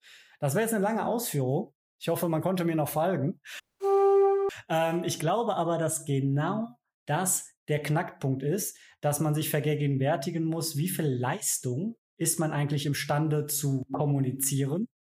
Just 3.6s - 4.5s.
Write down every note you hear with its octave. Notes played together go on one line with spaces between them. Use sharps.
G4